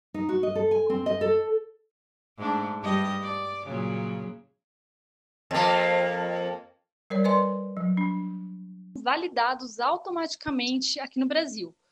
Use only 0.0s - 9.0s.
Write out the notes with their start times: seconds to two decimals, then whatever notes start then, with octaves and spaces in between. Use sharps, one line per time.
0.14 D#4
0.29 F#4
0.43 D#5
0.55 A4
0.71 G#5
0.90 C4
1.06 D#5
1.21 A4
2.37 G#2 A3 D4
2.82 G2 G3 D#5
3.22 D5
3.65 A#2 C#3 F#3
5.51 F2 A#3
7.10 G3 A#4 C#5 D5
7.24 B4 C5 D5 D#5 G#5 C6
7.77 F#3
7.97 D4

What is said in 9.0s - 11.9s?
validados automaticamente aqui no Brasil.